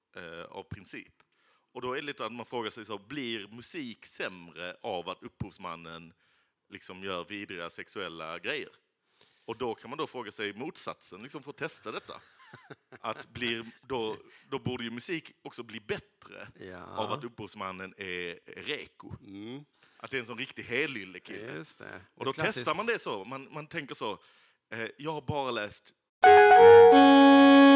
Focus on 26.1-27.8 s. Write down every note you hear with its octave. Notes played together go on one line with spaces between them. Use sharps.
G#4 F#5
G#5
F#5
A#4
C#4